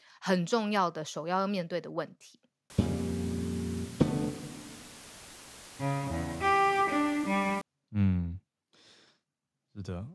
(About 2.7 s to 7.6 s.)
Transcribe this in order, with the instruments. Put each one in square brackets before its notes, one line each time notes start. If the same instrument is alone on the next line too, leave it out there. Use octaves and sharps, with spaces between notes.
[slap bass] F2 A#2 C#3 G3
F1 D3 A3 B3
[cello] C#3
E2
G4
D4
G3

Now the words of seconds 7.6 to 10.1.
嗯，是的。